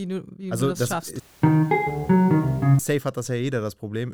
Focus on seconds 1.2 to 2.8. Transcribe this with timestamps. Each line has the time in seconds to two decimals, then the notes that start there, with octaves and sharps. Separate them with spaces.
1.43 D#3
1.71 G#4
1.86 D2
2.09 F#3
2.31 D#3
2.42 C2
2.62 C#3